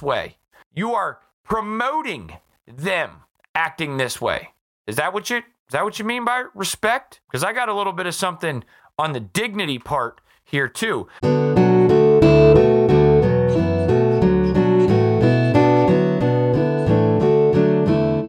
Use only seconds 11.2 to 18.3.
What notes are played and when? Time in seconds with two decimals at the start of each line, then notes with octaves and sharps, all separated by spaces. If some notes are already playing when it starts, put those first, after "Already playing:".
11.23 D3 B3 D4 F#4
11.56 B2 F#3 D4 F#4
11.89 D3 A3 F#4
12.22 D2 D3 A3 E4
12.56 B2 A3 F#4
12.89 D2 D3 A3 F#4
13.22 E2 B2 F#3 B3
13.55 F#2 E3 B3 E4
13.88 B2 A3 F#4
14.21 D2 D3 F#3
14.54 B2 F#3 D4 F#4
14.88 A2 E3 A3 F#4
15.21 B2 B3 E4
15.54 B2 B3 D4 F#4
15.87 D3 F#3 B3 E4
16.20 B2 B3 D4 F#4
16.54 D3 B3 E4
16.86 A2 E3 A3 D4
17.20 D3 A3 D4 F#4
17.53 D3 F#3 A3 D4
17.86 E2 D3 A3 E4